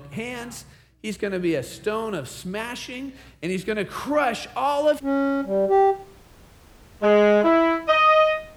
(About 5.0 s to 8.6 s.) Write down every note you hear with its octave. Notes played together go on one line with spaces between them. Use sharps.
C#4
G3
G4
G#3
E4
D#5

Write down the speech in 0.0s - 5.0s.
hands. He's going to be a stone of smashing, and he's going to crush all of